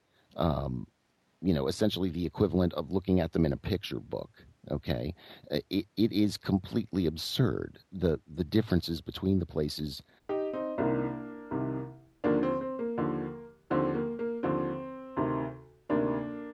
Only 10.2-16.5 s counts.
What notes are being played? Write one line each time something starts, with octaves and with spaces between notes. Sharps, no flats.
D#4 G4
C4 D#4
C2 C3 D#3 A#3 D4
C2 C3 D#3
D#2 D3 F3 A#3 D4
C4
C4
A#3
D#2 D3 F3
D#2 D3 F3 C4
A#3
A#3
D#2 D3 F3 C4
D2 C3 D#3
D2 C3 D#3 A#3 D4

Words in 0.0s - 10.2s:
um, you know, essentially the equivalent of looking at them in a picture book. Okay, Uh, it, it is completely absurd. the The differences between the places